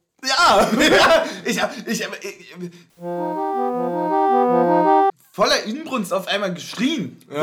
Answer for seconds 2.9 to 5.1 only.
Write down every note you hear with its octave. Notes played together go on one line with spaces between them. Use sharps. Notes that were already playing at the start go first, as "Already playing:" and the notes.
F3
D#4
G4
B3
F3
D#4
G4
B3
F3
D#4
G4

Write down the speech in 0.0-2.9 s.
ja! ja ich, ich, ich,